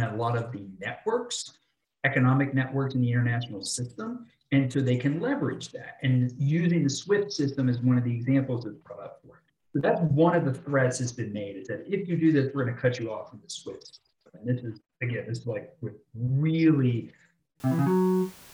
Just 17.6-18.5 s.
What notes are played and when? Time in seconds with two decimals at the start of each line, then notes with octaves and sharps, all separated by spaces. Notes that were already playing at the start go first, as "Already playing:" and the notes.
17.64 C3
17.71 E3
17.79 C#3
17.86 F#3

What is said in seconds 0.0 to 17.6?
a lot of the networks, economic networks in the international system. And so they can leverage that. And using the SWIFT system is one of the examples that's brought up for it. So that's one of the threats that's been made is that if you do this, we're going to cut you off from the SWIFT. And this is, again, this is like would really